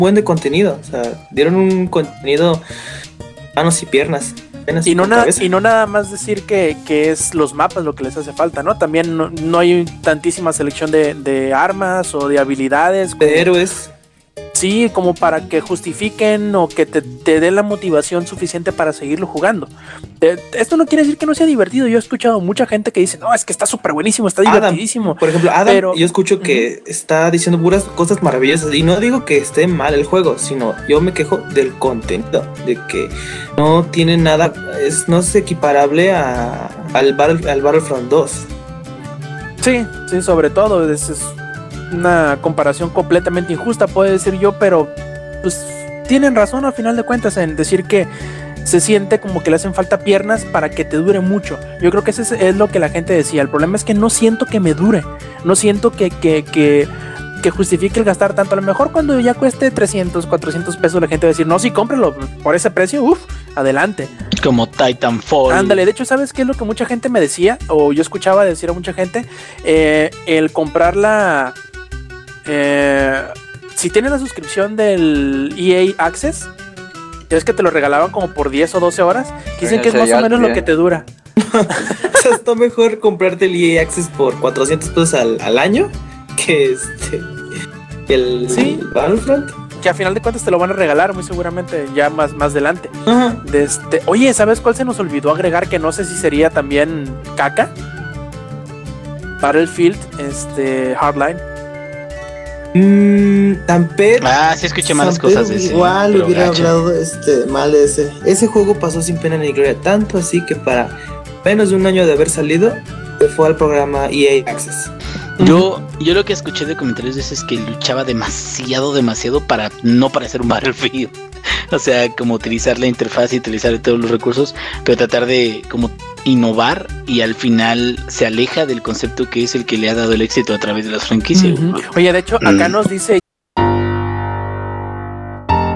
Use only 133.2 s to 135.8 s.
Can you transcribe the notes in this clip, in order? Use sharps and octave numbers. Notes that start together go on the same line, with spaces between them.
G1 F4 A#5
F1 A5 A#5